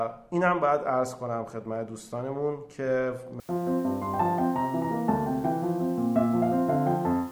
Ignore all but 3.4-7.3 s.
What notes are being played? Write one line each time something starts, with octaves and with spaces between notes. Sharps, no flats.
F3
C4
G2
G2 C6
G5
F3 A5
C4 G5
C3 A#5
E3
A#5
A#3
D2 A5
C3 G5
E3 G5
F3
C4
A#2
A#2 E5
F3
F5
C4
D3 F5
F3 G5
F2 A5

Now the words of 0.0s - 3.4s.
اینم باید ارز کنم خدمت دوستانمون که